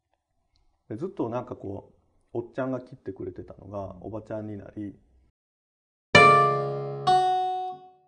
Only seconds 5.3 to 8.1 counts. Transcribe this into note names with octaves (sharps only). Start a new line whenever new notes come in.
C#2 D5 F5
F#4